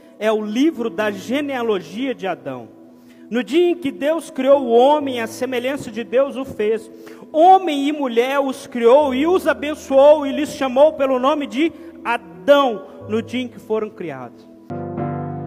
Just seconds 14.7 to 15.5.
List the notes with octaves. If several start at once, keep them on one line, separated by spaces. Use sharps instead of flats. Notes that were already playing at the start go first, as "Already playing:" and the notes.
Already playing: G2 D3 F3 B3 F4
G2 D3 F3 B3 F4